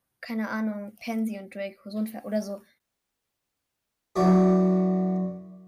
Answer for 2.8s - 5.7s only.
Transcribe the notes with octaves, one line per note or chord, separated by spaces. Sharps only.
F#2 E3 F#3 F#4 D5